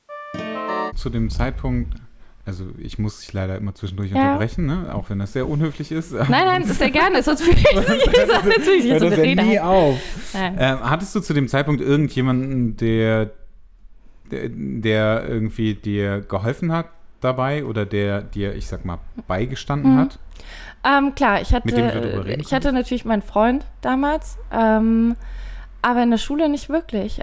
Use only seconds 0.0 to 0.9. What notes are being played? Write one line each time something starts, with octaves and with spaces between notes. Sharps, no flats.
D5
A3 D#4
C4
F#3 D5 A#5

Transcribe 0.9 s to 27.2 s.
du zu dem Zeitpunkt also ich muss dich leider immer zwischendurch ja. unterbrechen, ne? auch wenn das sehr unhöflich ist. Nein, nein, das ist sehr gerne, sonst fühle ich das natürlich jetzt so eine Rede. nie auf. Ähm, hattest du zu dem Zeitpunkt irgendjemanden, der, der, der, irgendwie dir geholfen hat dabei oder der dir, ich sag mal, beigestanden mhm. hat? Ähm, klar, ich hatte, ich hatte natürlich meinen Freund damals, ähm, aber in der Schule nicht wirklich.